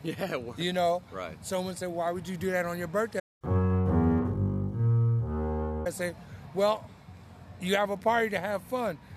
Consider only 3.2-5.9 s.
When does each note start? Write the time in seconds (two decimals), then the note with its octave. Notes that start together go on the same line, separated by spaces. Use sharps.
3.44 F#2
3.87 E2
4.27 G1
4.75 A#2
5.25 D#2